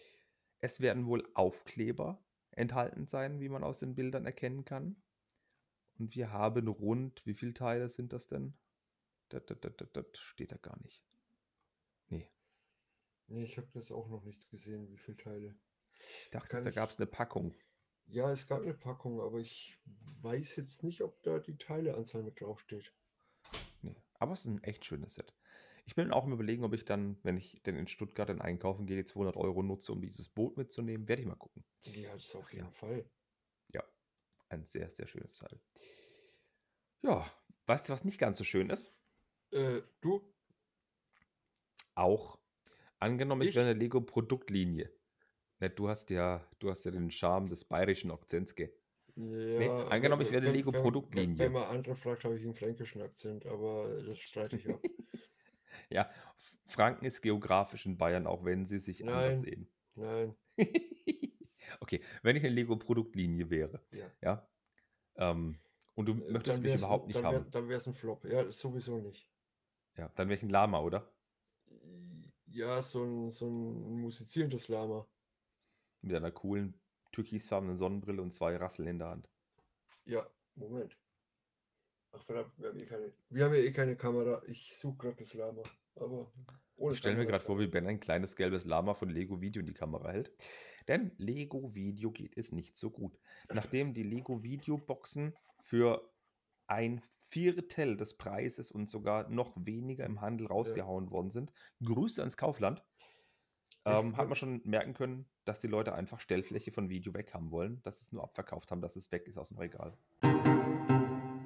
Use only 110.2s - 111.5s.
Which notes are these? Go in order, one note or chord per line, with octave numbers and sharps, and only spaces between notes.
C3 D#3
C3 D#3
C3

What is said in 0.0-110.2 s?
Es werden wohl Aufkleber enthalten sein, wie man aus den Bildern erkennen kann. Und wir haben rund, wie viele Teile sind das denn? Das, das, das, das, steht da gar nicht. Nee, Nee, ich habe das auch noch nicht gesehen, wie viele Teile. ich dachte, Kann da ich- gab es eine Packung. Ja, es gab eine Packung, aber ich weiß jetzt nicht, ob da die Teileanzahl mit draufsteht. Nee, aber es ist ein echt schönes Set. Ich bin auch im Überlegen, ob ich dann, wenn ich denn in Stuttgart dann einkaufen gehe, die 200 Euro nutze, um dieses Boot mitzunehmen. Werde ich mal gucken. Ja, das auf Ja. jeden Fall. Ein sehr, sehr schönes Teil. Ja, weißt du, was nicht ganz so schön ist? Äh, du? Auch angenommen, ich, Ich? wäre eine Lego-Produktlinie. Ne, du hast ja, du hast ja den Charme des bayerischen Akzents, gell? Ja, angenommen, ich wäre wenn- Lego wenn- Produktlinie. Wenn man andere fragt, habe ich einen fränkischen Akzent, aber das streite ich ab. Ja, Franken ist geografisch in Bayern, auch wenn sie sich anders Nein. sehen. Nein, okay, wenn ich eine Lego-Produktlinie wäre, ja. ja, ähm, und du Äh, möchtest mich überhaupt nicht dann haben, Wär, dann wäre es ein Flop. Ja, sowieso nicht. ja, dann wäre ich ein Lama, oder? Ja, so ein, so ein musizierendes Lama. Mit einer coolen türkisfarbenen Sonnenbrille und zwei Rasseln in der Hand. Ja, Moment. Ach verdammt, wir haben eh keine, wir haben ja eh keine Kamera. Ich suche gerade das Lama. Aber ohne Ich stelle mir gerade vor, wie Ben ein kleines gelbes Lama von Lego Video in die Kamera hält. Denn Lego Video geht es nicht so gut. Nachdem die Lego Video Boxen für ein Viertel des Preises und sogar noch weniger im Handel rausgehauen worden sind, Grüße ans Kaufland, ähm, hat man schon merken können, dass die Leute einfach Stellfläche von Video weg haben wollen, dass sie es nur abverkauft haben, dass es weg ist aus dem Regal.